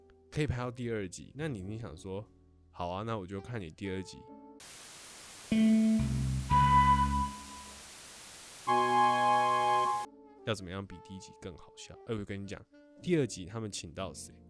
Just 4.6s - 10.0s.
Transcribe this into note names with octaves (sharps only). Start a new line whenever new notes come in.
A3
C2
C#2 B5
B2 G#5 C6 C#6